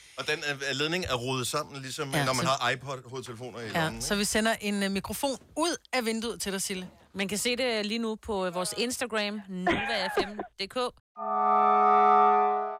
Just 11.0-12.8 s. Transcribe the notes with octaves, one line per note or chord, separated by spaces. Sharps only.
G#3 E5 F#5 A5 D6 D#6